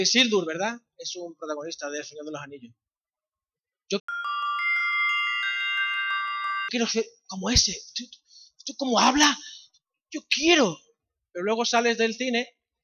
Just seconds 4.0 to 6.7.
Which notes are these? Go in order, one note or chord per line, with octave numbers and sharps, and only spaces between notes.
F6
D6
D6
C7
F6
C7
F7
B6
G6
F7
G6
G6
D6
D6
D6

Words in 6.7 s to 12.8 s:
quiero ser como ese. ¿Tú, cómo habla? Yo quiero. Pero luego sales del cine